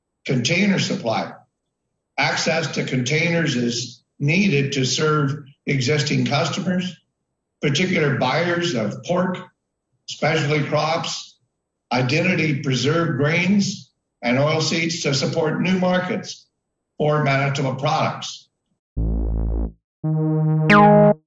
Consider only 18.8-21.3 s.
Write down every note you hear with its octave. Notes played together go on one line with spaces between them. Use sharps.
A1
D#3
G#3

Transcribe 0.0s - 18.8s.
container supply. Access to containers is needed to serve existing customers, particular buyers of pork, specialty crops, identity preserved grains, and oilseeds to support new markets for Manitoba products.